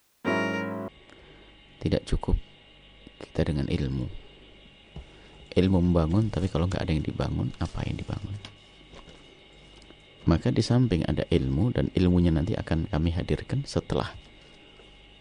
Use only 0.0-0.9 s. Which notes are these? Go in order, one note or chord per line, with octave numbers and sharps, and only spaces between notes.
G#2 F#3 C#4 E4 A#4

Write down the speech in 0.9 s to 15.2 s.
tidak cukup kita dengan ilmu. Ilmu membangun tapi kalau nggak ada yang dibangun apa yang dibangun? Maka di samping ada ilmu dan ilmunya nanti akan kami hadirkan setelah